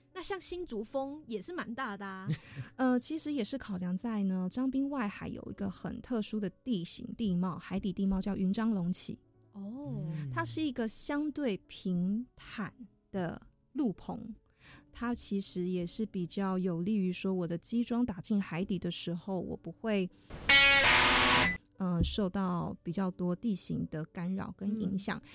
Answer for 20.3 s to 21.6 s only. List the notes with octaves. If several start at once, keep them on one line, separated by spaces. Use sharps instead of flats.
C#4
F2 B2